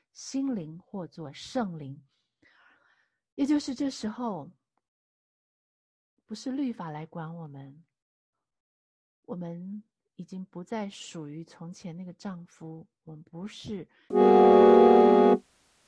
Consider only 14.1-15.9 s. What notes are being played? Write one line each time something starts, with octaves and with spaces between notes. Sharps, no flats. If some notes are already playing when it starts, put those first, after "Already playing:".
G3 A#3 B3 F#4 G#4